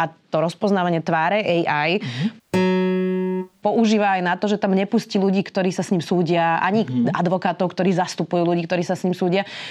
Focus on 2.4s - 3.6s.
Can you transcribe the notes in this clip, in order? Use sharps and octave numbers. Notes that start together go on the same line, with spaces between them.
F#3